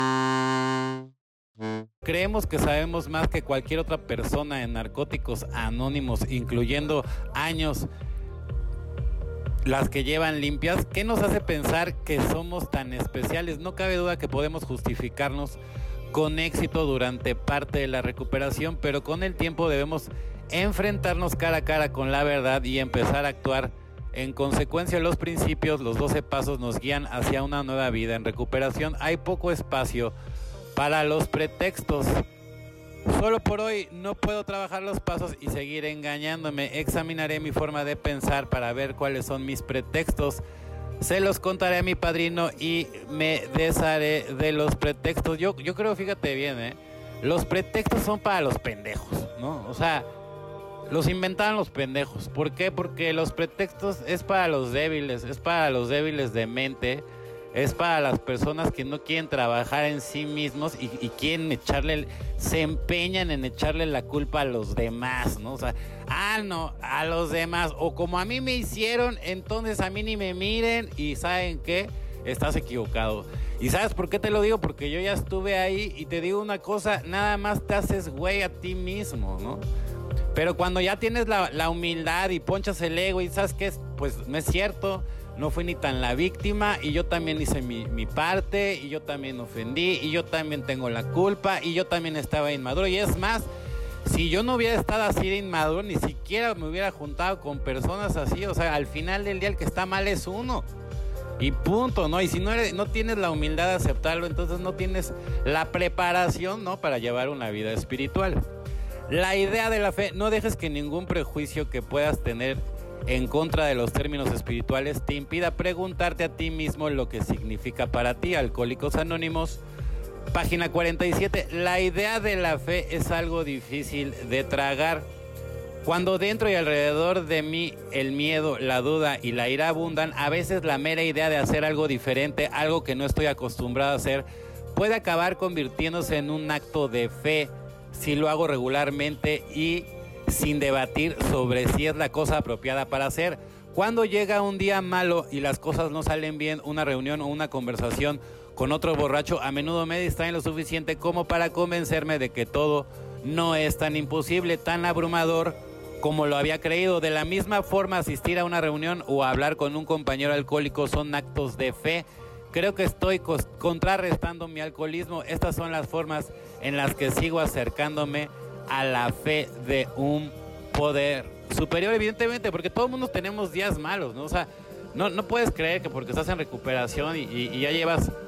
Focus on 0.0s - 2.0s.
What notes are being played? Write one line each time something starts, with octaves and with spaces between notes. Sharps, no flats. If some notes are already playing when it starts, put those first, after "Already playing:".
Already playing: C3
A2